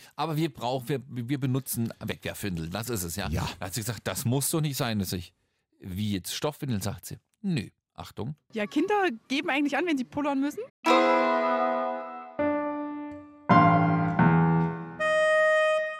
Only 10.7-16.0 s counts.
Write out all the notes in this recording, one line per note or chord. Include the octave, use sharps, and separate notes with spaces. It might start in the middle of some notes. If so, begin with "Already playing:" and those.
B3 E4 G#4 C5 E5 F#5
D4
A1 G2 F5 C6
E2
D#5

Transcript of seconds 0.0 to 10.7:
Aber wir brauchen, wir, wir benutzen Wegwerfwindeln. Das ist es, ja. Ja. Da hat sie gesagt, das muss doch nicht sein, dass ich, wie jetzt Stoffwindeln, sagt sie. Nö. Achtung. Ja, Kinder geben eigentlich an, wenn sie pullern müssen.